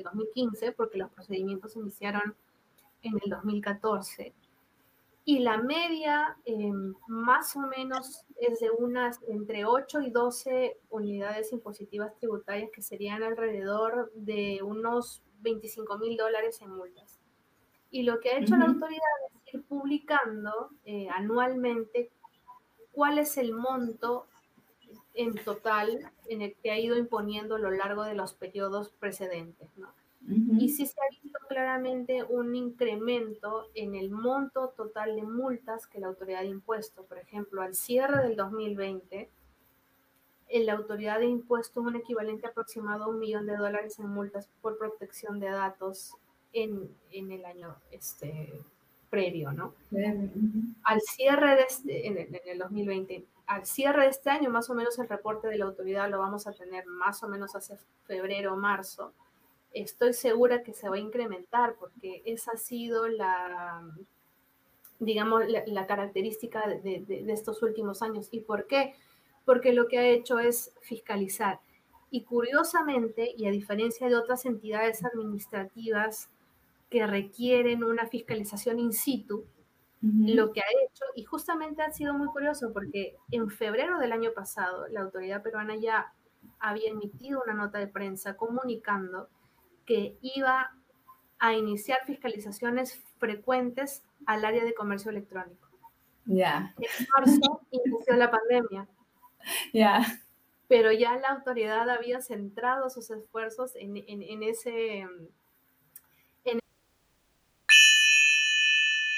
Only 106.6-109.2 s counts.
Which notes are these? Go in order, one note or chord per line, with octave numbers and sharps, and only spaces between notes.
A6 D#7 E7 F#7 G7